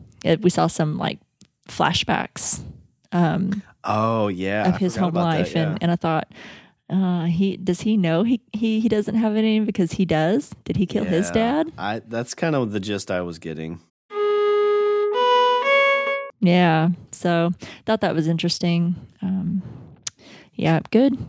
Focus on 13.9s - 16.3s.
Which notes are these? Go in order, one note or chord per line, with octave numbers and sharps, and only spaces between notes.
G#4
B4
C#5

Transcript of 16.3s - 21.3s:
Yeah. So thought that was interesting. Um, yeah, good.